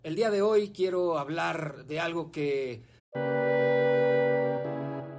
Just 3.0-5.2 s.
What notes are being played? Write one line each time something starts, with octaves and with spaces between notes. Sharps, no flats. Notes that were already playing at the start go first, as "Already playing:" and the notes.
C#3 A#3 G4 B4 D5
C#3 E4 G#4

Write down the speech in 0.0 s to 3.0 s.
El día de hoy quiero hablar de algo que